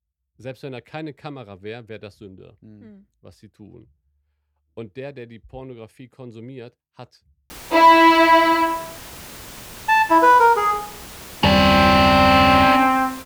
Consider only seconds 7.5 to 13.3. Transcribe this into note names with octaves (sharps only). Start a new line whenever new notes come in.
E4
A5
E4
B4
A#4
G#4
F#1 D#2 G3 C4 C#4 D5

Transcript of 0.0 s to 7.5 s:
selbst wenn da keine Kamera wäre, wäre das Sünde, Hm. Hm. was sie tun. Und der, der die Pornografie konsumiert, hat